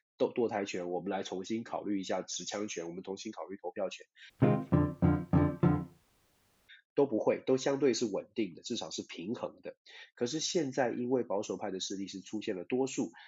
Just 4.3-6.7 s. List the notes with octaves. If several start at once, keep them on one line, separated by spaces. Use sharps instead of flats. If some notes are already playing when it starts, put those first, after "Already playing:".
C3 D#3 G#3 C4 F4
F2 D3 F3
F2 D3 F3
F2 D3 F3
F2 D3 F3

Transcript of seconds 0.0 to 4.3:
堕堕胎权，我们来重新考虑一下持枪权，我们重新考虑投票权。